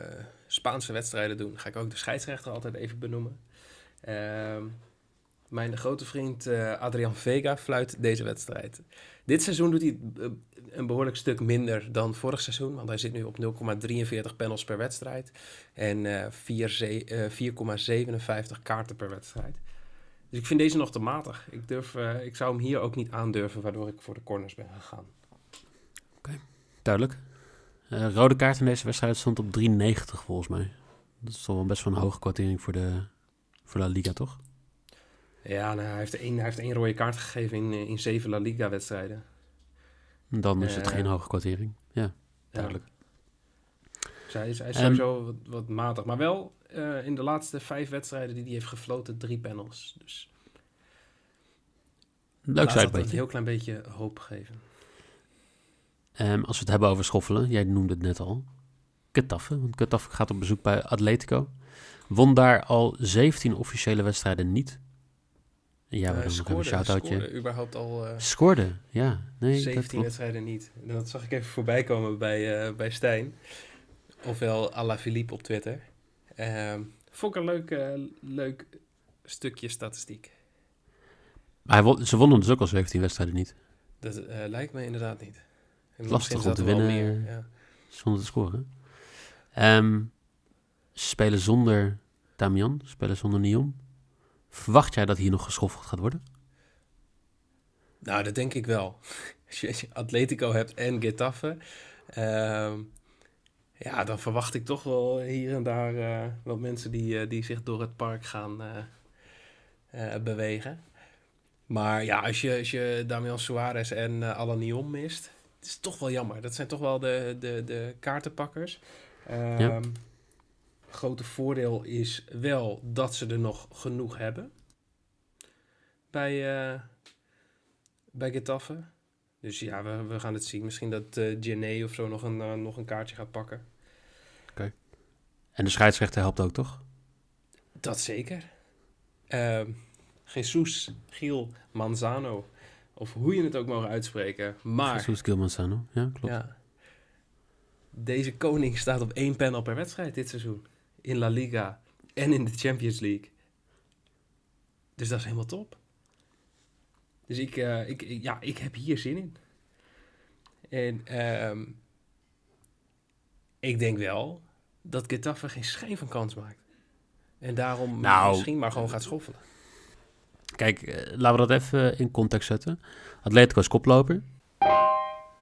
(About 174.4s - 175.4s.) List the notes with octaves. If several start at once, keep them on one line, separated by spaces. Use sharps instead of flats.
D#5 G5 C6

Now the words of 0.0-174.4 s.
Spaanse wedstrijden doen, ga ik ook de scheidsrechter altijd even benoemen. Ehm, mijn grote vriend eh, Adrian Vega fluit deze wedstrijd. Dit seizoen doet hij eh, een behoorlijk stuk minder dan vorig seizoen, want hij zit nu op 0,43 panels per wedstrijd en eh, vier ze- eh, 4,57 kaarten per wedstrijd. Dus ik vind deze nog te matig. Ik, durf, eh, ik zou hem hier ook niet aandurven, waardoor ik voor de corners ben gegaan. Duidelijk. Eh, rode kaart in deze wedstrijd stond op 3,90 volgens mij. Dat is toch wel best wel een hoge quotering voor de voor La Liga, toch? Ja, nou, hij, heeft één, hij heeft één rode kaart gegeven in, eh, in zeven La Liga-wedstrijden. Dan is het Eh, geen hoge quotering. Ja, duidelijk. Dus hij is, hij is Ehm, sowieso wat, wat matig. Maar wel in de laatste vijf wedstrijden die hij heeft gefloten, drie panels. Dus Leuk dat een heel klein beetje hoop geven. Ehm, als we het hebben over schoffelen, jij noemde het net al. Getafe, want Getafe gaat op bezoek bij Atletico. Won daar al 17 officiële wedstrijden niet. En jij wil dan nog even een shout-outje. scoorde überhaupt al eh, Scoorde, ja. Nee, dat 17 klopt. wedstrijden niet. En dat zag ik even voorbij komen bij, eh, bij Stijn. Ofwel Alla Philippe op Twitter. Ehm vond ik een leuk, eh, leuk stukje statistiek. Maar hij won- ze wonnen dus ook al 17 wedstrijden niet. Dat lijkt me inderdaad niet. Lastig om te winnen. Meer, ja. Zonder te scoren. Ehm, spelen zonder Damian, spelen zonder Nion. Verwacht jij dat hier nog geschoffeld gaat worden? Nou, dat denk ik wel. Als je, als je Atletico hebt en Getafe, ehm, ja, dan verwacht ik toch wel hier en daar eh, wat mensen die, eh, die zich door het park gaan eh, eh, bewegen. Maar ja, als je, als je Damian Suarez en eh Alan Nion mist, het is toch wel jammer. Dat zijn toch wel de, de, de kaartenpakkers. Ehm, Ja. Grote voordeel is wel dat ze er nog genoeg hebben. Bij, eh bij Getafe. Dus ja, we, we gaan het zien. Misschien dat Gené of zo nog een, eh, nog een kaartje gaat pakken. En de scheidsrechter helpt ook, toch? Dat zeker. Ehm Jesus, Giel, Manzano. Of hoe je het ook mogen uitspreken. Maar Jesus Gilmanzano. Ja, klopt. ja, deze koning staat op één panel per wedstrijd dit seizoen. In La Liga en in de Champions League. Dus dat is helemaal top. Dus ik, eh, ik, ik- ja, ik heb hier zin in. En ehm, ik denk wel dat Getafe geen schijn van kans maakt. En daarom Nou, misschien maar gewoon gaat schoffelen. Kijk, eh, laten we dat even in context zetten. Atletico is koploper.